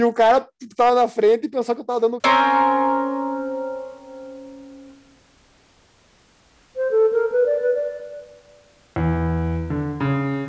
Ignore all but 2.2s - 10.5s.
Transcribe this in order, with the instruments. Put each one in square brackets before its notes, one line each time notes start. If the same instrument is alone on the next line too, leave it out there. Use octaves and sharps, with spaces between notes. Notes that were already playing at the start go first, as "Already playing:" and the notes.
[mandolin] C4 C#4 A#4
[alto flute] C5
A4
A#4
B4
D5
B4
D5
[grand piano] E2
D3
C#3